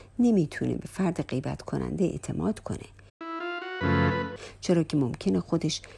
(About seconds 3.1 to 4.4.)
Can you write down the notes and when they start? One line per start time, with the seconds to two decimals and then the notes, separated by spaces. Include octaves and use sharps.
3.21 E4
3.40 F4
3.62 F#4
3.81 F#2 C#3 F3 A3 B4
4.11 B4